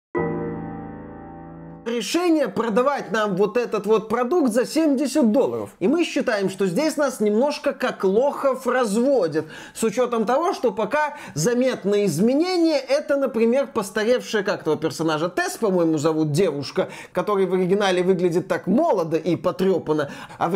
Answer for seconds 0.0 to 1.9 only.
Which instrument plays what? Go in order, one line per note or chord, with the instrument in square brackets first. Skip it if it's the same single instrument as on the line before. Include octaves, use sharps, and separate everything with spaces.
[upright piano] A1 E2 D4 [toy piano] F4 A#4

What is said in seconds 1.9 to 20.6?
решение продавать нам вот этот вот продукт за 70 долларов. И мы считаем, что здесь нас немножко как лохов разводят. С учетом того, что пока заметные изменения, это, например, постаревшая как того персонажа Тесс, по-моему, зовут девушка, который в оригинале выглядит так молодо и потрепанно, а в